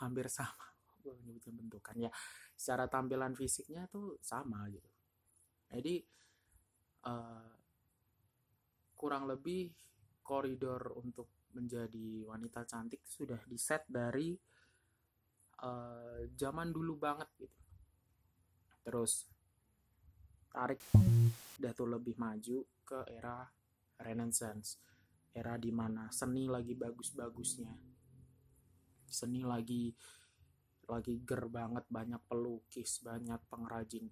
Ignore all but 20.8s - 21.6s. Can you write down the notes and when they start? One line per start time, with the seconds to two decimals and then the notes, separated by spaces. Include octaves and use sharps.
20.94 G#2
21.00 F#3
21.07 A#2